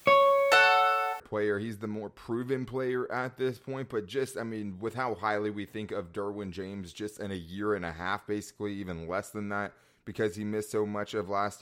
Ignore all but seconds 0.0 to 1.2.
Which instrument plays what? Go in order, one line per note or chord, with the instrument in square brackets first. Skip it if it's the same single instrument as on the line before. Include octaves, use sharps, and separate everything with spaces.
[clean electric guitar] C#5
[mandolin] A4 F#5